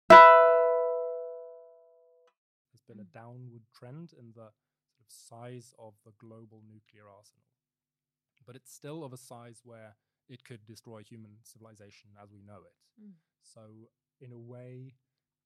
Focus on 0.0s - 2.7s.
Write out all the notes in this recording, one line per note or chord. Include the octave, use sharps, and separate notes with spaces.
B4 E5